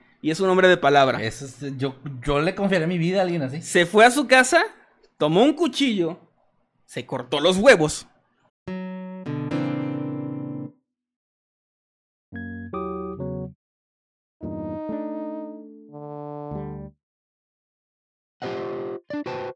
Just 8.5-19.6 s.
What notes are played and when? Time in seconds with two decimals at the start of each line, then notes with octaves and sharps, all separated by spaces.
8.68 F#3
9.26 B2 D3
9.51 A#2 C#3 E3 A#3 C4 D4
12.32 F#2 A#3 G#6
12.73 D#2 F#3 E4 G4 D6 D#6
13.17 E2 C#3 F#3 B3
14.43 E2 G2 A#2 D#4
14.89 A3 D4
15.91 D3
16.51 D2 G3
18.42 F4 G4 G#4 C5 D#5 F#5
19.10 D4 D5
19.26 F#4 B4 C5 G5 A5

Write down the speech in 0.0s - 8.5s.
Y es un hombre de palabra. Eso es- yo, yo le confiaré mi vida a alguien así. Se fue a su casa, tomó un cuchillo, se cortó los huevos